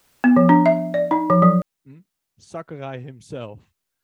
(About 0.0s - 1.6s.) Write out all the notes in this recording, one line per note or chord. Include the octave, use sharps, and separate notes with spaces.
B3
F3
D4
E5
D5
D#4
F3
F#3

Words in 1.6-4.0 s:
Hm? Sakurai himself.